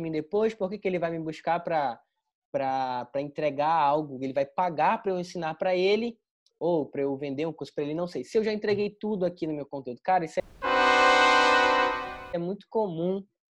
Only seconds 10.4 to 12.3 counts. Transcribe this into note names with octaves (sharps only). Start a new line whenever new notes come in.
C4 D4 D#4 F#4 B4 C5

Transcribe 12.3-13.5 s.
é muito comum.